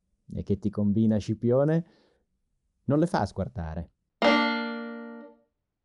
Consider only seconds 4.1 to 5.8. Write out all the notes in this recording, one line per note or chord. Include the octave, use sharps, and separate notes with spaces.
A#3 D4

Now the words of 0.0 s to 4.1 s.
E che ti combina Scipione? Non le fa squartare.